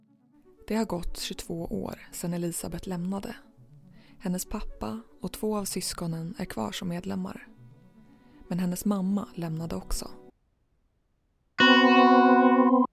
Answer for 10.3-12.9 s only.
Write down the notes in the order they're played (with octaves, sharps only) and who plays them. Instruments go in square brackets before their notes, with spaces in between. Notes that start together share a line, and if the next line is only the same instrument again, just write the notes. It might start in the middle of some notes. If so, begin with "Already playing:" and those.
[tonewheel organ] B3 C4 [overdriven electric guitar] F#4